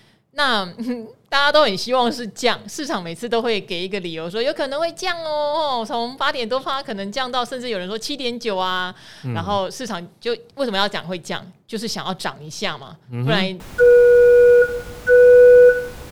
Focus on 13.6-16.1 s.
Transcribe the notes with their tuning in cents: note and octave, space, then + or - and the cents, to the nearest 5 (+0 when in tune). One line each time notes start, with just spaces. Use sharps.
B4 -30
B4 -5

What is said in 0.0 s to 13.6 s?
那大家都很希望是降，市场每次都会给一个理由说有可能会降哦，从八点多发可能降到甚至有人说七点九啊，嗯、然后市场就为什么要讲会降，就是想要涨一下嘛，不然